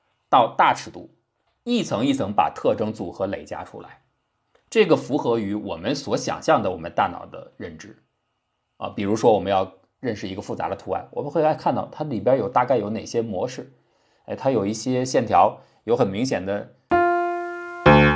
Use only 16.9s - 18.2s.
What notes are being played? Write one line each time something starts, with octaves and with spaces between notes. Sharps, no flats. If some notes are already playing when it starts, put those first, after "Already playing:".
F4
D2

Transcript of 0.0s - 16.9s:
到大尺度，一层一层把特征组合累加出来，这个符合于我们所想象的我们大脑的认知啊，比如说我们要。认识一个复杂的图案，我们会来看到它里边有大概有哪些模式，哎，它有一些线条，有很明显的